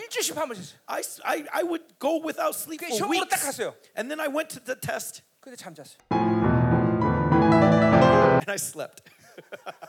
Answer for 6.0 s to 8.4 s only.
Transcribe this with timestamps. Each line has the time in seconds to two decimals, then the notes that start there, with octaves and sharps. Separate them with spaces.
6.11 A2 F3 G#5
6.42 E2 B2
6.71 A2 F3
7.01 E2 D3 F3 B5
7.32 A2 E3 B5
7.42 G#5
7.52 E5
7.62 A2 E3 D5
7.72 D5
7.82 E5
7.91 F2 C3 F3 D5
8.02 C5
8.13 G#4
8.22 C3 B4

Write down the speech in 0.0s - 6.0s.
일주씩 밤을 샜어요. I, I, I would go without sleep 그게 for 시험 보러 딱 weeks. 갔어요. And then I went to the test 근데 잠잤어요.